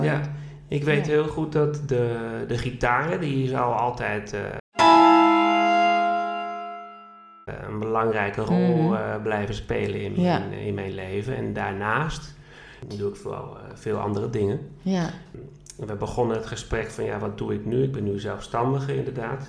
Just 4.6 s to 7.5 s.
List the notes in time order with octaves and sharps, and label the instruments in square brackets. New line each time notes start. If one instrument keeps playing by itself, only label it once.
[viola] G#3 F5 [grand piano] E4 [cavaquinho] G#5 A5 B5